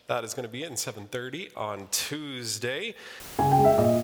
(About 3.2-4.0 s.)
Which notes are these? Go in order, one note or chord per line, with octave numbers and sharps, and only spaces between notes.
C#3 G#5
G5
G#3
E5
A#2 D#5